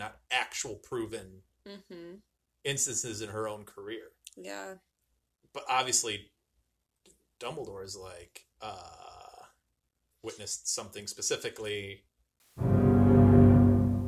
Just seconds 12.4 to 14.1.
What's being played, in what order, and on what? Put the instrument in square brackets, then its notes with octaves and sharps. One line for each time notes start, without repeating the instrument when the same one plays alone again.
[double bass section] G1 C2 C#3 F3 G3